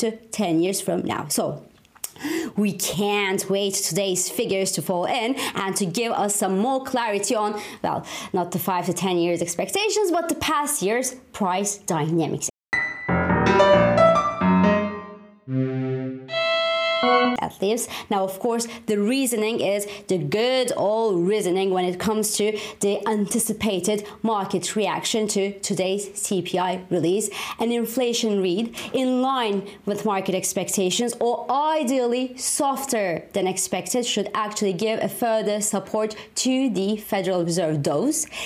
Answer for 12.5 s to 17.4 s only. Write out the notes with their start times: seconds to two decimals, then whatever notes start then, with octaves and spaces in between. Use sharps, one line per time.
12.73 B6
13.09 F1
13.29 D#1
13.46 G3
13.59 D5
13.73 A#1
13.98 E5
14.15 D6
14.41 F#2
14.64 G#3
15.46 C3
16.30 E5 C6
17.03 B3 F#5 C#6